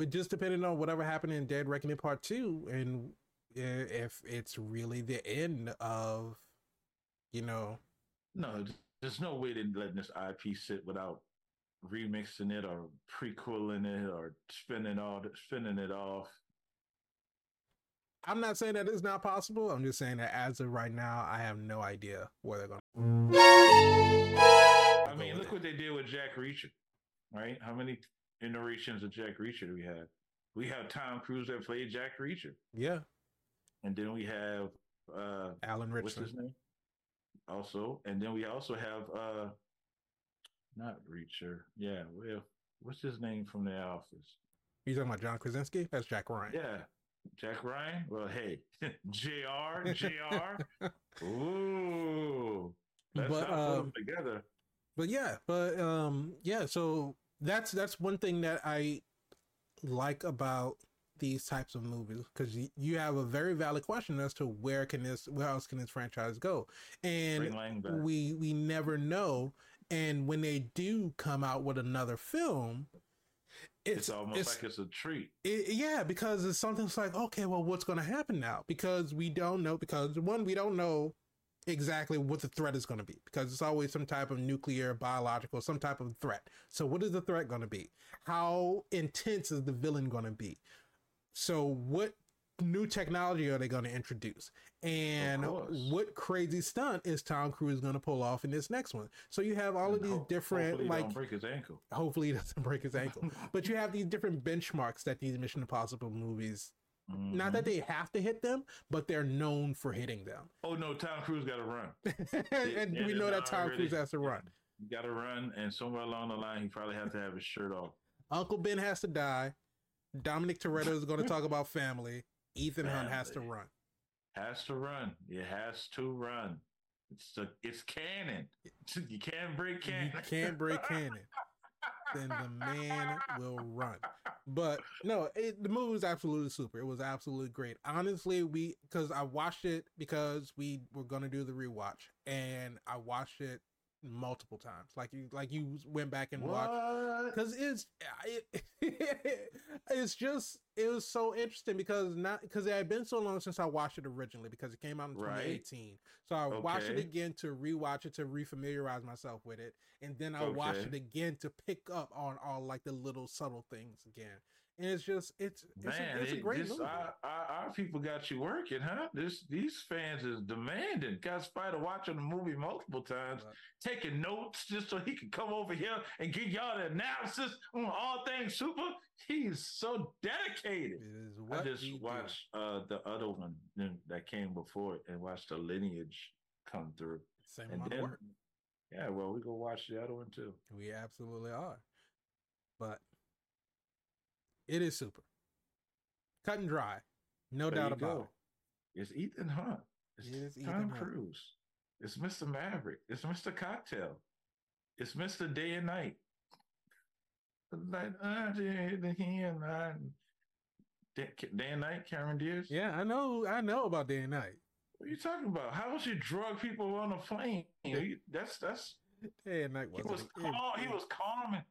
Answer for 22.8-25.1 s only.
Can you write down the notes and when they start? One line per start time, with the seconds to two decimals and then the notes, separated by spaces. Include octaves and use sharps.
22.97 A#2
23.35 F4 C#5 A#5
23.72 G1 A4
24.37 A#4 B4 E5 G#5 B5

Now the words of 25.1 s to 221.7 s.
to I mean, look it. what they did with Jack Reacher, right? How many iterations of Jack Reacher do we have? We have Tom Cruise that played Jack Reacher, yeah, and then we have uh, Alan what's his name? Also, and then we also have uh, not Reacher. Yeah, well, what's his name from The Office? You talking about John Krasinski? That's Jack Ryan. Yeah, Jack Ryan. Well, hey, Jr. Jr. Ooh, let's But, not put um, them together. but yeah but um yeah so that's that's one thing that i like about these types of movies because you, have a very valid question as to where can this where else can this franchise go and Bring Lane back. we we never know and when they do come out with another film it's, It's almost it's- like it's a treat. it, yeah, because it's something that's like, okay, well, what's going to happen now? Because we don't know. Because one, we don't know exactly what the threat is going to be. Because it's always some type of nuclear, biological, some type of threat. So, what is the threat going to be? How intense is the villain going to be? So, what new technology are they going to introduce? And what crazy stunt is Tom Cruise going to pull off in this next one? So, you have all of these ho- different, hopefully like, break his ankle. hopefully he doesn't break his ankle. but you have these different benchmarks that these Mission Impossible movies. Mm-hmm. Not that they have to hit them, but they're known for hitting them. Oh no, Tom Cruise got to run. and it we know that Tom Cruise has to run. Got to run, and somewhere along the line, he probably has to have his shirt off. Uncle Ben has to die. Dominic Toretto is going to talk about family. Ethan Hunt has to Family. run. Has to run. It has to run. It's the it's canon. You can't break canon. You can't break canon. then the man will run. But no, it, the movie was absolutely super. It was absolutely great. Honestly, we because I watched it because we were gonna do the rewatch, and I watched it multiple times. Like you, like you went back and watched because it's it, it's just it was so interesting because not because it had been so long since I watched it originally because it came out in Right. 2018. So I watched it again to rewatch it to refamiliarize myself with it, and then I watched it again to pick up on all like the little subtle things again. And it's just it's it's, Man, a, it's a it- great this, movie. our, our, our people got you working, huh? This these fans is demanding. Got Spider watching the movie multiple times, Right. taking notes just so he can come over here and give y'all the analysis on all things super. He's so dedicated. is I just watched uh, the other one that came before it and watched the lineage come through. Same And amount of then, work. yeah, well, we go watch the other one too. We absolutely are. But it is super. Cut and dry. No There doubt about go. It's Ethan Hunt. It's It is Tom Ethan Hunt. Cruise. It's Mr. Maverick. It's Mr. Cocktail. It's Mr. Day and Night. Like, uh, day and night. Day day and Night, Cameron Diaz. Yeah, I know I know about day and night. What are you talking about? How was you drug people on a plane? That's that's. Day and night he was calm. He was calm.